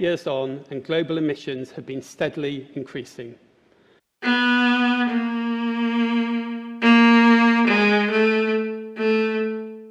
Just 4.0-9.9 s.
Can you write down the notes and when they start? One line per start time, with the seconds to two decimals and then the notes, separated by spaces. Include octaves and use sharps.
4.23 B3
5.10 A#3
6.82 A#3
7.68 G#3
8.11 A3
8.97 A3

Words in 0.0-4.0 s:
years on, and global emissions have been steadily increasing.